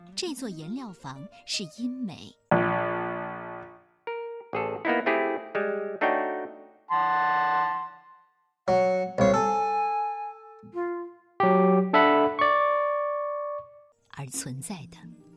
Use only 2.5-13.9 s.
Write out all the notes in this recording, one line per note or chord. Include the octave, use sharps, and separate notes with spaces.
A#1
A#4
A1 G#4 A4
A#3 B3 D#4 E4
A3 C4 E4 G4 G#4
G3 G#3
A3 D4 D#4 F#4 C#5 G5
F#5 A5 C6
F#3 F#5
C2 C#5 F5
A4 G#5
F4
F#3 G4
D4 A4 E5 F#5 B5
D5 C#6